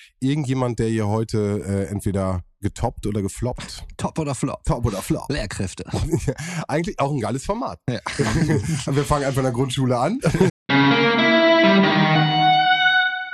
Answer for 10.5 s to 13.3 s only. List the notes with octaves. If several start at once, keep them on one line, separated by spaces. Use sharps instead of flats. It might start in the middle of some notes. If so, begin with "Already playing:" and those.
C#3
A#3
E4
G3
D#3
F#5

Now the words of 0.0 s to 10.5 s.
irgendjemand, der ihr heute äh, entweder getoppt oder gefloppt. Top oder Flop? Top oder flop. Lehrkräfte. Eigentlich auch ein geiles Format. Ja. Wir fangen einfach in der Grundschule an